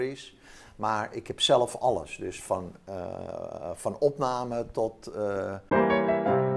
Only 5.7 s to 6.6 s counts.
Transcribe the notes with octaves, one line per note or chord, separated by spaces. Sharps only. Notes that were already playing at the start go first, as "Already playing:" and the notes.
E3 G3 A#3 C5
C#5
E5
C3 G3 C4 F5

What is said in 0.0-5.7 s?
is. Maar ik heb zelf alles. Dus van, uh, van opname tot,